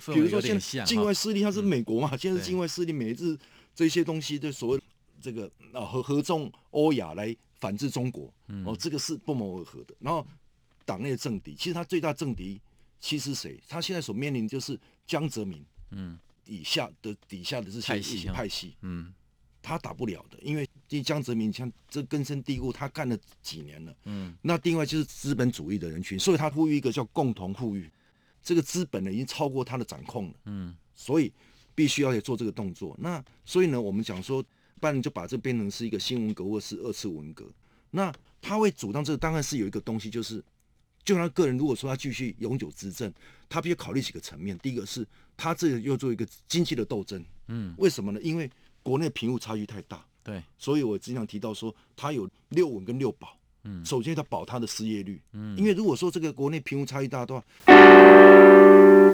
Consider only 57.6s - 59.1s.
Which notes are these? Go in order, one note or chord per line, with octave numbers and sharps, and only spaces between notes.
G3 D4 F#4